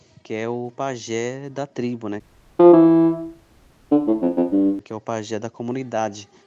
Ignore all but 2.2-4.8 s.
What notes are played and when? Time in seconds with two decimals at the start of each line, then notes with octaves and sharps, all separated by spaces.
2.59 F3
2.73 E3
3.92 D3
4.07 A2
4.22 F2
4.37 F2
4.52 G2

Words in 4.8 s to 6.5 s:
Que é o pajé da comunidade.